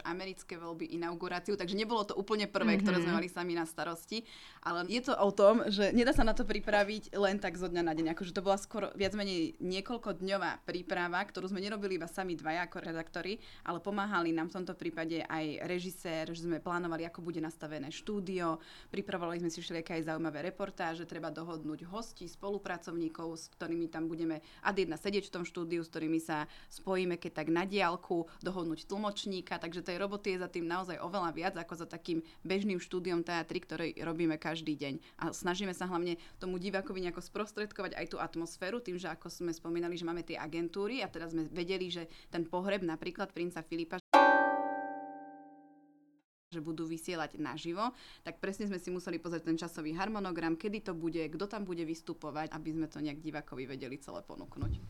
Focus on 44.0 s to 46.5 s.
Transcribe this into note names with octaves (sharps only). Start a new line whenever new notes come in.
E3 C#4 D4 G4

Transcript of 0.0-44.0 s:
americké voľby, inauguráciu, takže nebolo to úplne prvé, mm-hmm. ktoré sme mali sami na starosti, ale je to o tom, že nedá sa na to pripraviť len tak zo dňa na deň, akože to bola skoro viac menej niekoľko dňová príprava, ktorú sme nerobili iba sami dvaja ako redaktori, ale pomáhali nám v tomto prípade aj režisér, že sme plánovali, ako bude nastavené štúdio, pripravovali sme si všelijaké aj zaujímavé reportáže, treba dohodnúť hostí, spolupracovníkov, s ktorými tam budeme ad jedna sedieť v tom štúdiu, s ktorými sa spojíme keď tak na diálku, dohodnúť tlmočníka, takže tej roboty je za tým naozaj oveľa viac ako za takým bežným štúdiom teatry, ktorý robíme každý deň. A snažíme sa hlavne tomu divákovi nejako sprostredkovať aj tú atmosféru, tým, že ako sme spomínali, že máme tie agentúry a teraz sme vedeli, že ten pohreb napríklad princa Filipa,